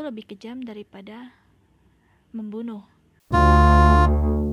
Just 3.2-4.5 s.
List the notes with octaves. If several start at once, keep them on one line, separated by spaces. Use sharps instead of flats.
D2 F4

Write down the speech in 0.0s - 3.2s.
lebih kejam daripada membunuh.